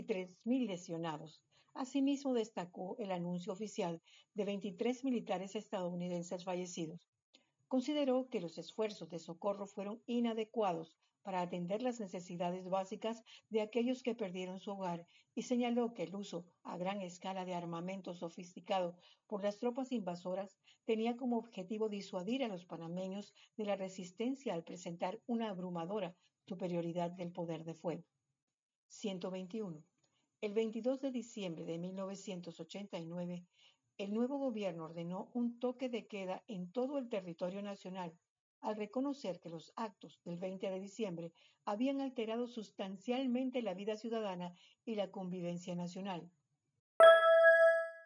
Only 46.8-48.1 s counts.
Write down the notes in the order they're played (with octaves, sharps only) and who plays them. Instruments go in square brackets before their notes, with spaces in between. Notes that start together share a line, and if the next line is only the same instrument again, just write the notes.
[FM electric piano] E5 G#6